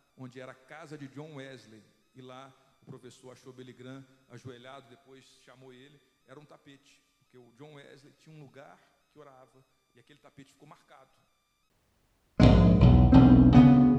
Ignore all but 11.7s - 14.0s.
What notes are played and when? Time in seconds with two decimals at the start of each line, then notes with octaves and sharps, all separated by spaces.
12.40 A#1 F2 G#2 G#3
12.80 B1 E2
13.12 E1 B1 E3 C4
13.54 D2 C#3 B3